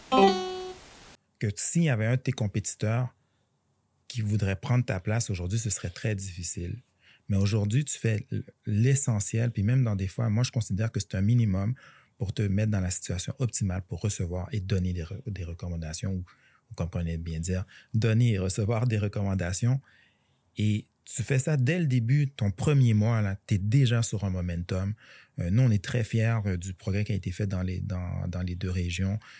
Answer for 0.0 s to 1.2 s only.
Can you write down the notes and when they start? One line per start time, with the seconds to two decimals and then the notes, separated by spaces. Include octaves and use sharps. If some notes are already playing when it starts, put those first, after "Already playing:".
0.12 C4
0.17 G3
0.22 G4
0.27 F#4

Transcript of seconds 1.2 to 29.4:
que s'il y avait un de tes compétiteurs qui voudrait prendre ta place aujourd'hui, ce serait très difficile. Mais aujourd'hui, tu fais l'essentiel, puis même dans des fois, moi, je considère que c'est un minimum pour te mettre dans la situation optimale pour recevoir et donner des, des recommandations, comme on aime bien dire, donner et recevoir des recommandations. Et tu fais ça dès le début, ton premier mois, là, tu es déjà sur un momentum. Euh, nous, on est très fiers euh, du progrès qui a été fait dans les, dans, dans les deux régions.